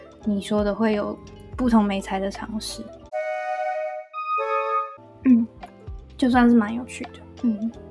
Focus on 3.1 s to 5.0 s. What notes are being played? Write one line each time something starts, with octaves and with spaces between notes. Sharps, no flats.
D#5 F#5
D#6
A4 C#5